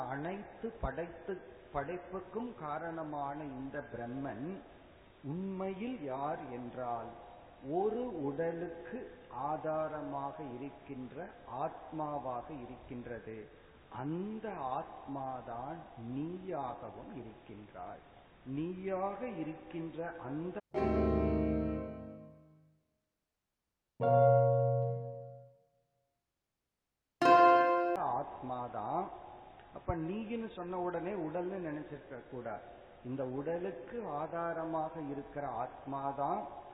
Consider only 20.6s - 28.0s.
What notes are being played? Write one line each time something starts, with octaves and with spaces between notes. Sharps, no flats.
D2 G#2 D#3 A3 C4 D#4 F#4 G4
B2 A#4 C#5 F5
F4 C5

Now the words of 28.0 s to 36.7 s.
ஆத்மாதான். அப்ப நீன்னு சொன்ன உடனே உடல்னு நினைச்சிருக்க கூடாது இந்த உடலுக்கு ஆதாரமாக இருக்கிற ஆத்மாதான்